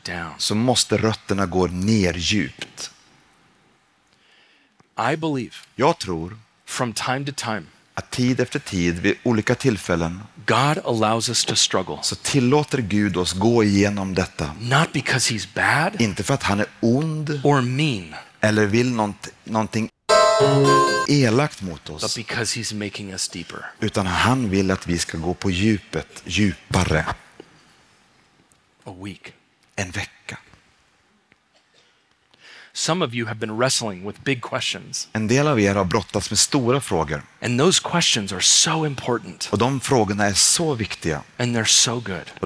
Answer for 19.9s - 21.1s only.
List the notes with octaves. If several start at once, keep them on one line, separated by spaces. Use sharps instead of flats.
A4 C5 D#5 E5
C#3
F4 C5
C5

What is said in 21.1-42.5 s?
elakt mot but oss, because he's making us deeper. utan han vill att vi ska gå på djupet, djupare, A week. en vecka. Some of you have been wrestling with big questions, En del av er har brottats med stora frågor and those questions are so important och de frågorna är så viktiga and they're so good. och